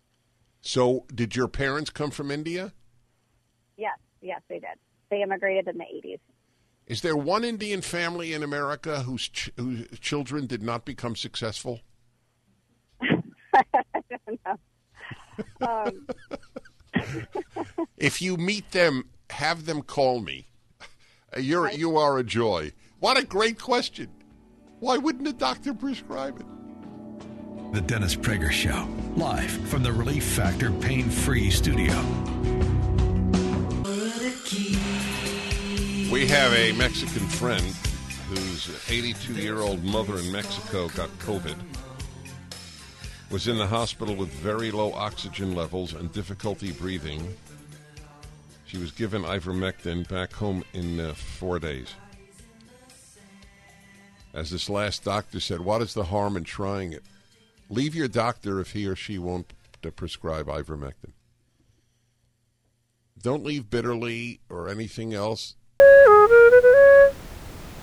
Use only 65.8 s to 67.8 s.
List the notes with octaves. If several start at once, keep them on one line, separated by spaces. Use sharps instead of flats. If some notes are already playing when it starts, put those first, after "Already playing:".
Already playing: C#5
G#4
A#4
B4
B4
C#5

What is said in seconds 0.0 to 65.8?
So, did your parents come from India? Yes, yes, they did. They immigrated in the 80s. Is there one Indian family in America whose ch- whose children did not become successful? Um, If you meet them, have them call me. Uh, You're you are a joy. What a great question. Why wouldn't a doctor prescribe it? The Dennis Prager Show, live from the Relief Factor Pain Free Studio. We have a Mexican friend whose 82 year old mother in Mexico got COVID. Was in the hospital with very low oxygen levels and difficulty breathing. She was given ivermectin back home in uh, four days. As this last doctor said, what is the harm in trying it? Leave your doctor if he or she won't prescribe ivermectin. Don't leave bitterly or anything else.